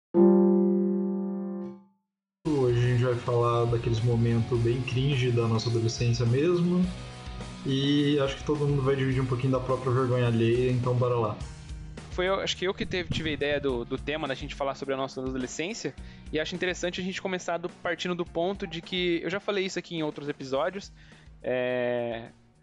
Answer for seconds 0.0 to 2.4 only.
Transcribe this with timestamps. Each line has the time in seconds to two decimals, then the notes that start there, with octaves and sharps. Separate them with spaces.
0.14 F3 G3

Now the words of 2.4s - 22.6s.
Hoje a gente vai falar daqueles momentos bem cringe da nossa adolescência mesmo. E acho que todo mundo vai dividir um pouquinho da própria vergonha alheia, então bora lá. Foi, acho que eu que teve, tive a ideia do, do tema da gente falar sobre a nossa adolescência. E acho interessante a gente começar do, partindo do ponto de que. Eu já falei isso aqui em outros episódios. É,